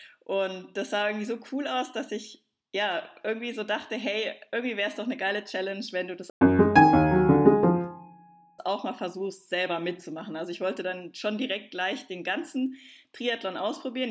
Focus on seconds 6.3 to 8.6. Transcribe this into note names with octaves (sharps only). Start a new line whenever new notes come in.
F#2
G#3
D#3 G#5
D#2
F#3
D3
G#3
F3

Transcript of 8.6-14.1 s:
auch mal versuchst, selber mitzumachen. Also ich wollte dann schon direkt gleich den ganzen Triathlon ausprobieren.